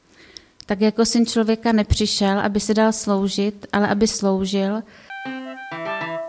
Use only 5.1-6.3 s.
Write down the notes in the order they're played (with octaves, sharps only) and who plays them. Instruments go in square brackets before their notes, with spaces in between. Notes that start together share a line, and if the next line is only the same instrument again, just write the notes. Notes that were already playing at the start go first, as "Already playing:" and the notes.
Already playing: [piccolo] G5
[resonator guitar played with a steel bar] C4
[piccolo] E5
G5
[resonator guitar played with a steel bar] E3
[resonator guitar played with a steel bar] G3 [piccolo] A5
[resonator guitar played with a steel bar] E3